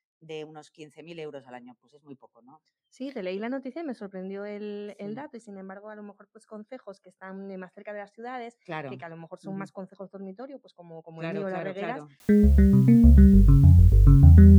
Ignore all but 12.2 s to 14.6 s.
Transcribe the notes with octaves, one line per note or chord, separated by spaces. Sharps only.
G#3
C#2
G3
C3
A#3
C#2
G3
G1
C#3
F2
G1
G1
C#3
E2
G3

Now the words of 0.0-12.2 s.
de unos 15.000 euros al año, pues es muy poco, ¿no? Sí, leí la noticia y me sorprendió el, el Sí. dato y sin embargo a lo mejor pues concejos que están más cerca de las ciudades, Claro. que, que a lo mejor son más concejos dormitorio, pues como, como Claro, el mío, las claro, regueras, claro.